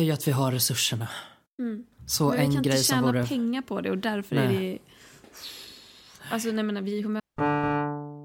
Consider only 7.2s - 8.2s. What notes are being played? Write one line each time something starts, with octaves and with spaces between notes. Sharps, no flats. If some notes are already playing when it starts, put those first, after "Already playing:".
D3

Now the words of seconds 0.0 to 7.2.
ju att vi har resurserna. Så Men vi en kan grej inte som tjäna vore... pengar på det och därför är Nej. det... Alltså nej men vi kommer